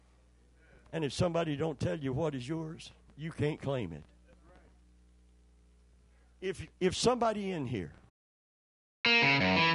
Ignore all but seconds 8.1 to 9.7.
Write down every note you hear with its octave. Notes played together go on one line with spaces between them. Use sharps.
A#3
C#3
F#2
E3